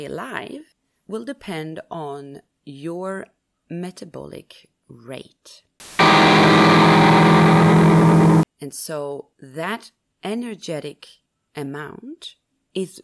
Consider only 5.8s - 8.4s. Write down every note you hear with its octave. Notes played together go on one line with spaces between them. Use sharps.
D#3 E3 F#3 G#3 G4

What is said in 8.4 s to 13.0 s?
And so that energetic amount is